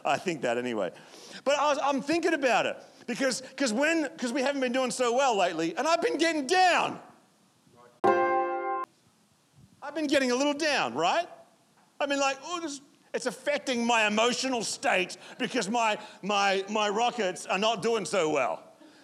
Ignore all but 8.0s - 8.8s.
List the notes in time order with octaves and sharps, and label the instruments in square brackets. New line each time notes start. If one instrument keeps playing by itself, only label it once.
[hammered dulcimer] F4 C5 [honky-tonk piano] G4